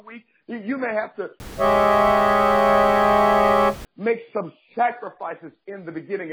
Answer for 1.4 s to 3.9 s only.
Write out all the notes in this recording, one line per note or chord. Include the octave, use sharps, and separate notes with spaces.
G#3 G4 C#5 D#5 E5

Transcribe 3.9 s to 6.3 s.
make some sacrifices in the beginning.